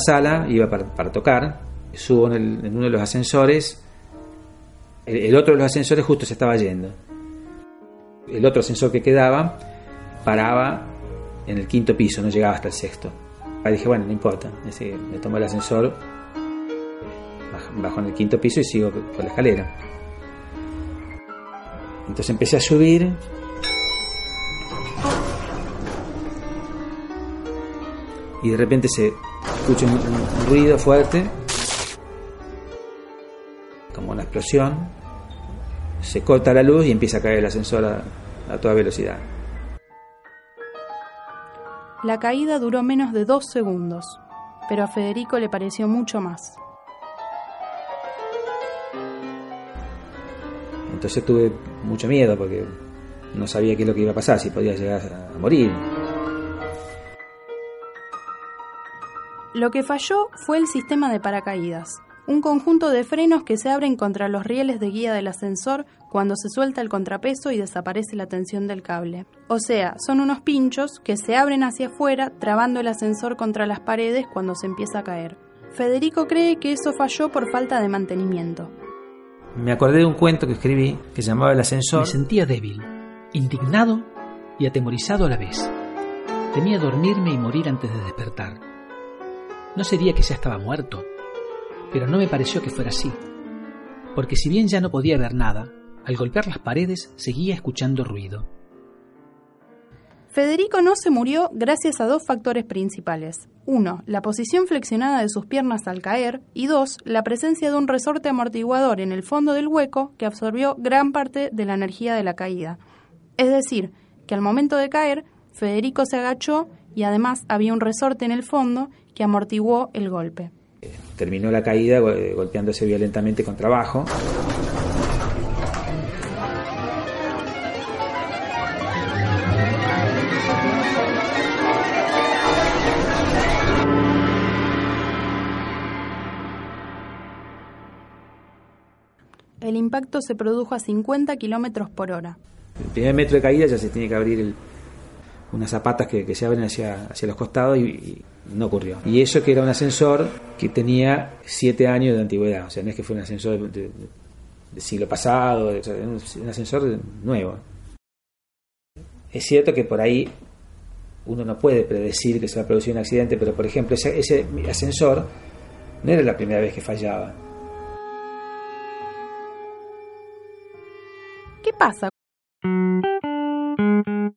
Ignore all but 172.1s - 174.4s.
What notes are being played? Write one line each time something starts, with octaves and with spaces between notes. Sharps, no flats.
F#3
G4
D4
G#3
G#3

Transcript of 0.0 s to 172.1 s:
sala, iba para, tocar, subo en, en, uno de los ascensores, el, el otro de los ascensores justo se estaba yendo. El otro ascensor que quedaba paraba en el quinto piso, no llegaba hasta el sexto. Ahí dije, bueno, no importa, me tomo el ascensor, bajo en el quinto piso y sigo por la escalera. Entonces empecé a subir. Y de repente se escucha un, un ruido fuerte, como una explosión. Se corta la luz y empieza a caer el ascensor a, a toda velocidad. La caída duró menos de dos segundos, pero a Federico le pareció mucho más. Entonces tuve mucho miedo porque no sabía qué es lo que iba a pasar, si podía llegar a morir. Lo que falló fue el sistema de paracaídas, un conjunto de frenos que se abren contra los rieles de guía del ascensor cuando se suelta el contrapeso y desaparece la tensión del cable. O sea, son unos pinchos que se abren hacia afuera, trabando el ascensor contra las paredes cuando se empieza a caer. Federico cree que eso falló por falta de mantenimiento. Me acordé de un cuento que escribí que se llamaba El ascensor. Me sentía débil, indignado y atemorizado a la vez. Temía dormirme y morir antes de despertar. No sería que ya estaba muerto, pero no me pareció que fuera así, porque si bien ya no podía ver nada, al golpear las paredes seguía escuchando ruido. Federico no se murió gracias a dos factores principales. Uno, la posición flexionada de sus piernas al caer y dos, la presencia de un resorte amortiguador en el fondo del hueco que absorbió gran parte de la energía de la caída. Es decir, que al momento de caer, Federico se agachó y además había un resorte en el fondo que amortiguó el golpe. Terminó la caída golpeándose violentamente con trabajo. El impacto se produjo a 50 kilómetros por hora. El primer metro de caída ya se tiene que abrir unas zapatas que, se abren hacia, hacia los costados y, no ocurrió. Y eso que era un ascensor que tenía siete años de antigüedad, o sea, no es que fue un ascensor del siglo pasado, un ascensor nuevo. Es cierto que por ahí uno no puede predecir que se va a producir un accidente, pero por ejemplo ese, ese ascensor no era la primera vez que fallaba. ¿Qué pasa